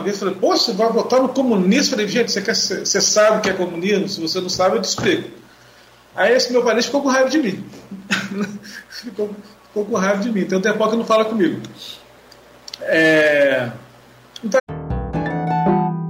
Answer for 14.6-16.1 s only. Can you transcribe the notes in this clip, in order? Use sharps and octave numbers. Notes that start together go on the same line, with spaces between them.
D#1 A4
B1 G2
G2 E3 A3 D4 G#5
F2 F#5 A6
F#5 A5
G3 B3 F4 G4